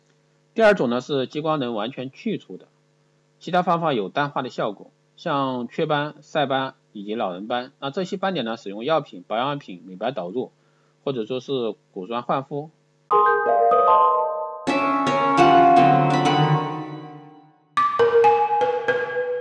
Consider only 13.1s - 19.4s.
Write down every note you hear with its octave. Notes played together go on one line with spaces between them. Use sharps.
G#4 A#4 G#5 C6 D#6
G6
A#4 D5 E5 F5
B4 C#5 D#6
D#5 A5 C6
C#4 D4 E5
C#4 A#4
F3 G3 F#4 F#5
D3 F#3 C4 D#5
D4 B5
D3 D#3 F#5 B5
D6
A#4
G#5
B4
B4